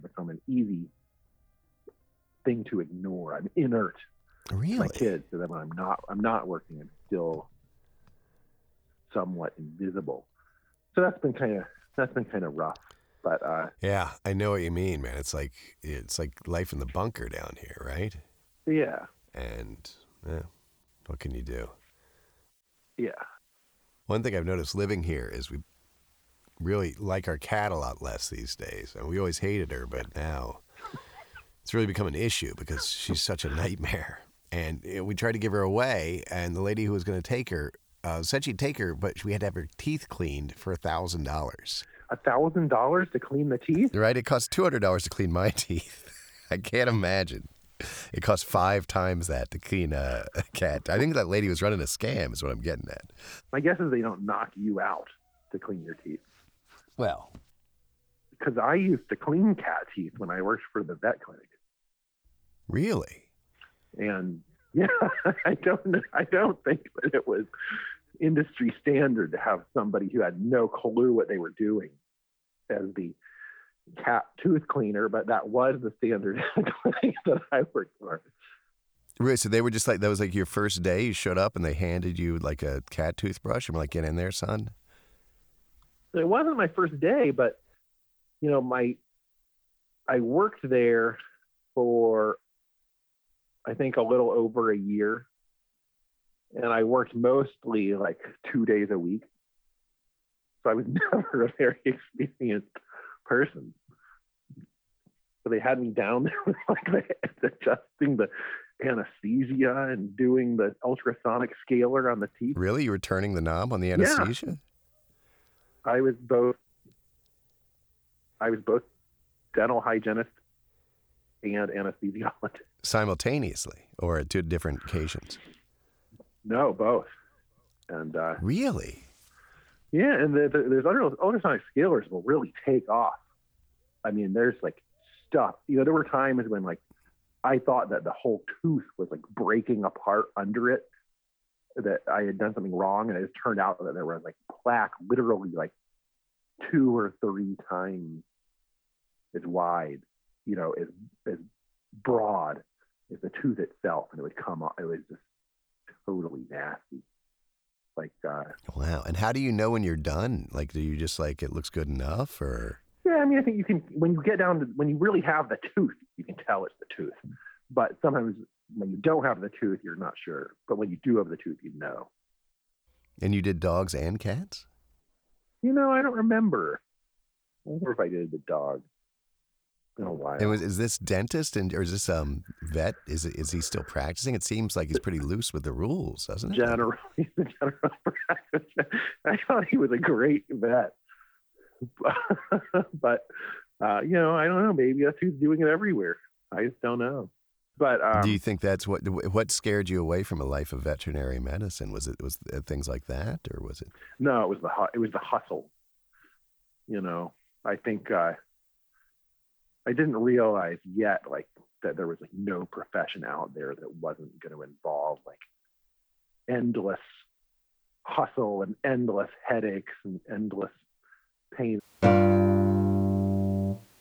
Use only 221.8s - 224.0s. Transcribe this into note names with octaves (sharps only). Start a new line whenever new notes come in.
G2 F4 D5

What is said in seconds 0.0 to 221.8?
become an easy thing to ignore. I'm inert Really? my kids so that when I'm not I'm not working, I'm still somewhat invisible. So that's been kind of that's been kind of rough. But uh, Yeah, I know what you mean, man. It's like it's like life in the bunker down here, right? yeah, And yeah, what can you do? yeah, One thing I've noticed living here is we really like our cat a lot less these days. And we always hated her, but now it's really become an issue because she's such a nightmare. And we tried to give her away, and the lady who was going to take her uh, said she'd take her, but we had to have her teeth cleaned for a thousand dollars. A thousand dollars to clean the teeth. Right? It costs two hundred dollars to clean my teeth. I can't imagine. It costs five times that to clean a, a cat. I think that lady was running a scam. Is what I'm getting at. My guess is they don't knock you out to clean your teeth Well, because I used to clean cat teeth when I worked for the vet clinic, really? and yeah, I don't I don't think that it was industry standard to have somebody who had no clue what they were doing as the cat tooth cleaner, but that was the standard that I worked for. Right. So they were just like that was like your first day. You showed up and they handed you like a cat toothbrush. I'm like, get in there, son. It wasn't my first day, but you know, my I worked there for I think a little over a year. And I worked mostly like two days a week. So I was never a very experienced person. So they had me down there with like adjusting the anesthesia and doing the ultrasonic scaler on the teeth. Really? You were turning the knob on the anesthesia? Yeah. I was both I was both dental hygienist and anesthesiologist. Simultaneously or at two different occasions? No, both. And uh, Really? yeah, and the, the, there's ultra- ultrasonic scalers will really take off. I mean, there's like stuff. You know, there were times when like I thought that the whole tooth was like breaking apart under it. That I had done something wrong, and it just turned out that there was like plaque, literally like two or three times as wide, you know, as as broad as the tooth itself, and it would come off. It was just totally nasty. Like, uh, Wow. And how do you know when you're done? Like, do you just like it looks good enough, or yeah, I mean, I think you can when you get down to when you really have the tooth, you can tell it's the tooth. But sometimes when you don't have the tooth, you're not sure. But when you do have the tooth, you know. and you did dogs and cats? You know, I don't remember. I wonder if I did the dog. Been a while. And was is this dentist and or is this um vet? Is is he still practicing? It seems like he's pretty loose with the rules, doesn't it? general. He's a general practice. I thought he was a great vet, but uh, you know, I don't know. Maybe that's who's doing it everywhere. I just don't know. But um, Do you think that's what what scared you away from a life of veterinary medicine? Was it was it things like that, or was it? no, it was the it was the hustle. You know, I think uh, I didn't realize yet, like that there was like no profession out there that wasn't going to involve like endless hustle and endless headaches and endless pain